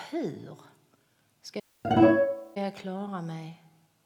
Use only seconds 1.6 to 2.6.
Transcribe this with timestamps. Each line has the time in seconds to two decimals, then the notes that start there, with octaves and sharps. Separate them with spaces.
1.85 F5
1.91 F#5
1.96 E4
2.02 C#5